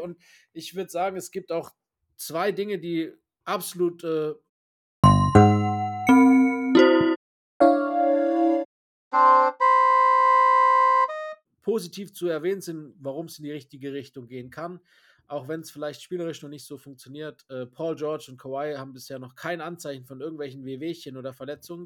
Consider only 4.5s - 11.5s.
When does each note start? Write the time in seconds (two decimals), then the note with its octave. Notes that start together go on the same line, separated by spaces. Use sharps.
5.04 G1 C6
5.35 G#2 F#5
6.07 C4 C#7
6.75 E4 F#4 C5
7.60 D4 E4 C#5 D5 F5
9.13 C4 D4 C5
9.60 C5 B5
11.09 D#5